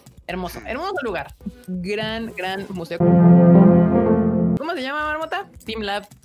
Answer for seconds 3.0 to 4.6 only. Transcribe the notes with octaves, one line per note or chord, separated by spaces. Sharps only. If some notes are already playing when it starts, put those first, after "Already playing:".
Already playing: F2 C3 D#3 F3 G3
G3
G#3
A#3
A3